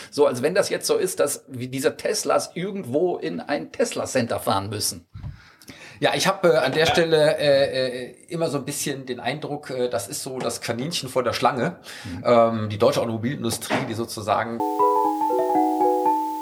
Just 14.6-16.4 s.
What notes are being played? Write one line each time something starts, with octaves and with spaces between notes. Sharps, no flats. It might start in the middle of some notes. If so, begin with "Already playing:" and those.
Already playing: D#4 G#4 B4 F#5 A5
G#4 B4 B5
A5
D#4 G#5
A5
F#4 B4
E5
G#5
D#4 F#5
F#4 B4 G#5
D#4 A5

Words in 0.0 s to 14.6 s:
so als wenn das jetzt so ist, dass wie diese Teslas irgendwo in ein Tesla Center fahren müssen. Ja, ich habe äh, an der Stelle äh, äh, immer so ein bisschen den Eindruck, äh, das ist so das Kaninchen vor der Schlange. Mhm. Ähm, die deutsche Automobilindustrie, die sozusagen